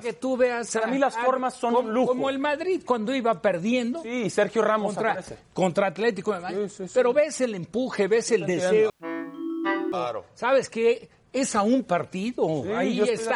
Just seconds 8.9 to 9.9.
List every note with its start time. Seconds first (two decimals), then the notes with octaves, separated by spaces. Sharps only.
9.03 E3 C#4
9.19 D4
9.34 E4
9.50 E4
9.64 G3 D4 F#4